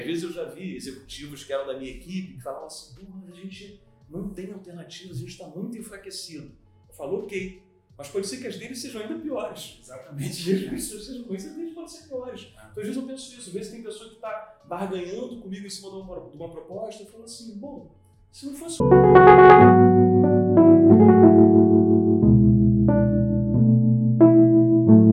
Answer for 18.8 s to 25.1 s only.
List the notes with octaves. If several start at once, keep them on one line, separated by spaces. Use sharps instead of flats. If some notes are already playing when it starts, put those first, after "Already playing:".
Already playing: C#2 C#3 F#3 B3 A4 B4
F#4
G#4
F#4
G#4
F#4
G#4
G#2 F#3 B3 F#4
D4
E4
G#2 F#3 A3 F#4
G#4
F#4
E4
C#2 B2 G#3
D4
B2 A3
E4
A2 F#3 A3